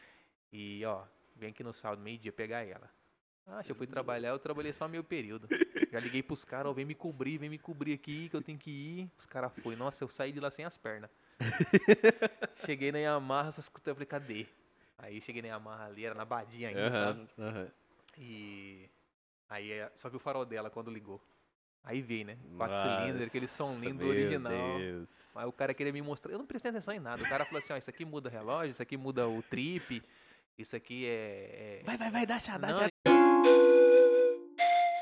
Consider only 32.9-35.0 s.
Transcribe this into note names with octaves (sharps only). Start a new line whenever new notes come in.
C#4 D4 F4
B4
F5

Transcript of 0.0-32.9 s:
E, ó, vem aqui no sábado, meio-dia, pegar ela. Ah, eu fui trabalhar, eu trabalhei só meio período. Já liguei pros caras, ó, vem me cobrir, vem me cobrir aqui, que eu tenho que ir. Os caras foi. Nossa, eu saí de lá sem as pernas. cheguei na Yamaha, só escutei, eu falei, cadê? Aí cheguei na Yamaha ali, era na Badia ainda, sabe? Aham, aham. E aí é, só vi o farol dela quando ligou. Aí veio, né? Quatro Nossa, cilindros, aquele som lindo original. Deus. Aí o cara queria me mostrar. Eu não prestei atenção em nada. O cara falou assim: ó, isso aqui muda o relógio, isso aqui muda o trip. Isso aqui é. é- Vai, vai, vai, dá chá, dá Não, chá.